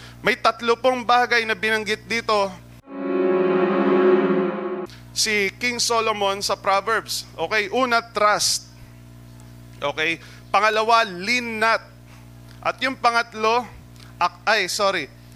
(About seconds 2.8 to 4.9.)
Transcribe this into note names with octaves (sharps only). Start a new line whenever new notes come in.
F3 G3 G#3 C#4 E4 F#4